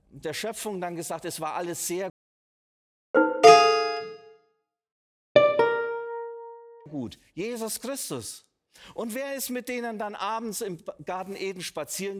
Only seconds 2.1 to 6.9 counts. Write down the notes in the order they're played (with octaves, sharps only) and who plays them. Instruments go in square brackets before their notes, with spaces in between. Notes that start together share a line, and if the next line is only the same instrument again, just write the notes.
[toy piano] D#4 B4 C5
[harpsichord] G#4 F5 [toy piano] A4
[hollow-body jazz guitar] D5
A#4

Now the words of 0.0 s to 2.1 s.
der Schöpfung dann gesagt, es war alles sehr